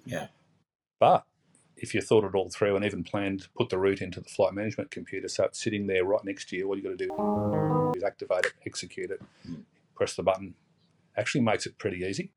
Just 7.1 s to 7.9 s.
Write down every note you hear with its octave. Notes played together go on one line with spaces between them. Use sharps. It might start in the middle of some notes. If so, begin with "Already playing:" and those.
Already playing: D#4 G4
G#3
G#2
D#3
B3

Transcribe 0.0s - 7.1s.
Yeah. But if you thought it all through and even planned, put the route into the flight management computer, so it's sitting there right next to you, all you've got to do